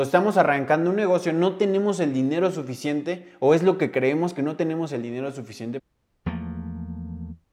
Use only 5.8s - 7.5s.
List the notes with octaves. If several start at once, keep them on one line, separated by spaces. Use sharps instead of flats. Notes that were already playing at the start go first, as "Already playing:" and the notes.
E2 F3 A3 A#3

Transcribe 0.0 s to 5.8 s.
estamos arrancando un negocio no tenemos el dinero suficiente o es lo que creemos que no tenemos el dinero suficiente